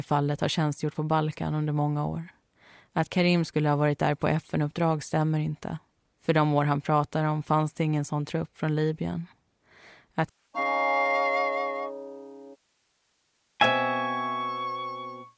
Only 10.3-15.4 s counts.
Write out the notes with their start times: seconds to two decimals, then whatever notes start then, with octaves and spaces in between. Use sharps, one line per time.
10.54 C#3 D#4 D#5 F5 G#5 C#6
13.61 B2 C4 E5 G#5 C#6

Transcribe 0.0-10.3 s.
i fallet har tjänstgjort på Balkan under många år. Att Karim skulle ha varit där på FN-uppdrag stämmer inte. För de år han pratar om fanns det ingen sån trupp från Libyen. Att